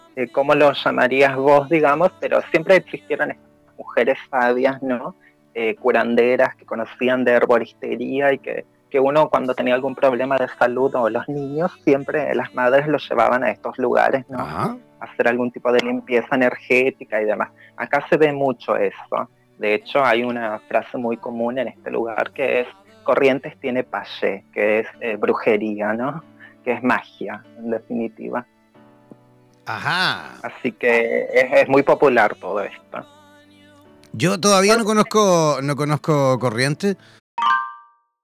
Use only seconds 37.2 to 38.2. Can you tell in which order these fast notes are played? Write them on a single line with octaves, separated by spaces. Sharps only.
A#5 D6 C6 G6